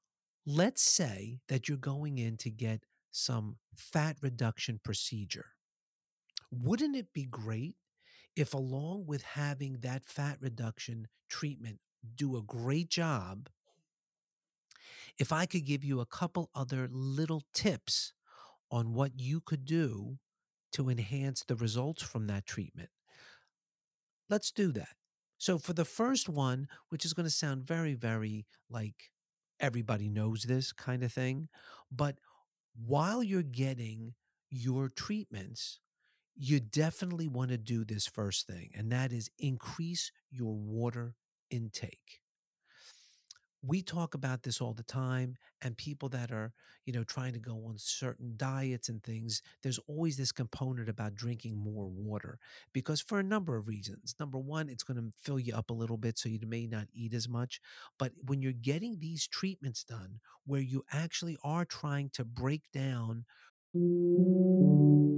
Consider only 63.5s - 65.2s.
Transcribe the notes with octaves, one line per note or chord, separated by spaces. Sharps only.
F3
F#3
D3